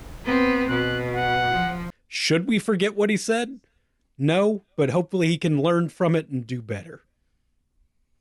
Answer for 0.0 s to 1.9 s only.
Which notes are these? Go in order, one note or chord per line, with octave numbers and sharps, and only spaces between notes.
B3 C4
B2 F#6
F#5
F3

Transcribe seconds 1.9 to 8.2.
Should we forget what he said? No, but hopefully he can learn from it and do better.